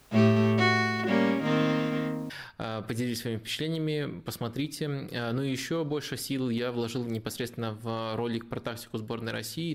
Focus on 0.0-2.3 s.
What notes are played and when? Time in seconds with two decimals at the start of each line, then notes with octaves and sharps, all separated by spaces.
0.11 A2 A3 G4
0.58 F#4
1.07 G3 A#3 C#4
1.43 D#3 A#3 C4